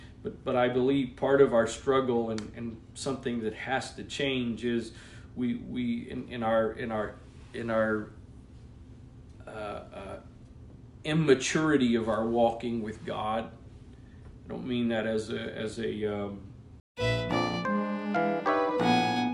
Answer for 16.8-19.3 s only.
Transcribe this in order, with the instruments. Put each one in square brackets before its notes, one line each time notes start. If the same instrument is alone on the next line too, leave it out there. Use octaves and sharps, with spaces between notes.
[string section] A#1 [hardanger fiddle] B4 E5
[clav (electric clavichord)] A#1 F2 [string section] F3 [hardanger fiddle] D5
[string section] G#3 [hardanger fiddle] D4 [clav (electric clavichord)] C5
[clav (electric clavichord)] E3 F5
[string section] D#4 B4 [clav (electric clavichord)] G4 C#5 E5
[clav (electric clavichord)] A#1 A2 [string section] B3 [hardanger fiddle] F#5 G#5